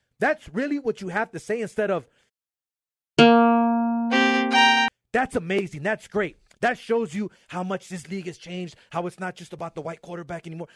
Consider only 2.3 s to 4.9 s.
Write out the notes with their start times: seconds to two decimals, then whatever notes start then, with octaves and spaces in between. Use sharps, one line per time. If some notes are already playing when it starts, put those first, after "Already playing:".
3.19 A#3
4.11 C4 G4
4.51 G5 A#5